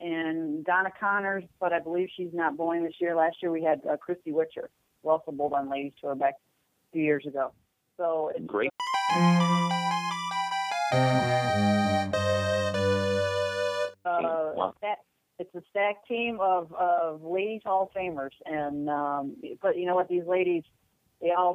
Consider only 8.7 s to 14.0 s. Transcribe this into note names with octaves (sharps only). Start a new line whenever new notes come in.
B5
C6
G5 B5
F3 G#5 C6
B5 D6
G5 B5
G#5 C6
B5 D6
G5 B5
G5 B5
F5 G#5
C3 D#5 G5
B2
G#2
G2
G2 C5 D#5
G2 B4 D5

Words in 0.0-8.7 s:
and Donna Connors, but I believe she's not bowling this year. Last year we had uh, Christy Witcher, who also bowled on ladies tour back a few years ago. So it's Great